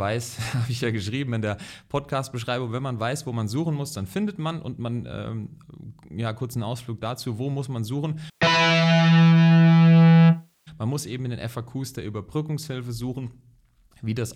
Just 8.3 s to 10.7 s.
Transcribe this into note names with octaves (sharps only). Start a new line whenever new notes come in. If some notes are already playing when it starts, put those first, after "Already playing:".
E3 B5